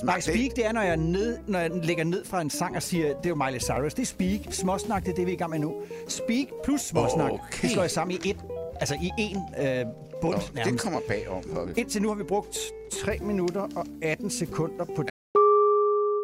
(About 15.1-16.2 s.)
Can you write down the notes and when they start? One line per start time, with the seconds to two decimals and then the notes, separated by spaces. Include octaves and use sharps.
15.35 G#4 D6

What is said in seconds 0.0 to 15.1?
Nej, speak, det er, når jeg, ned, når jeg lægger ned fra en sang og siger, det er jo Miley Cyrus. Det er speak. Småsnak, det er det, vi er i gang med nu. Speak plus småsnak. Okay. Det slår jeg sammen i et. Altså i en øh, bund Nå, nærmest. det kommer bagom. Indtil nu har vi brugt 3 minutter og 18 sekunder på det.